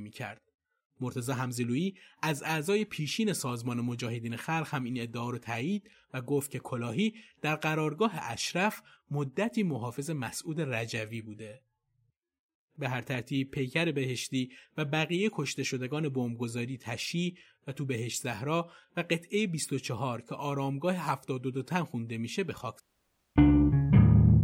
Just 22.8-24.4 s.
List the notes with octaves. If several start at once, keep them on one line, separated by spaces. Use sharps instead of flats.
C#2 D4
C#3
D#2 A2 C#3 G3